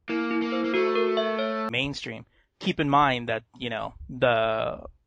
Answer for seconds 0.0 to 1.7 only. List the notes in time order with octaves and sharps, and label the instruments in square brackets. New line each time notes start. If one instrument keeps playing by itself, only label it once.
[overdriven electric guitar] A#3 [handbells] E4
[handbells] E4
[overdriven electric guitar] A#3
[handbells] C5
[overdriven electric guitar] A#3
[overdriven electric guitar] A3 [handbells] F#4
[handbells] A#4
E5
C#5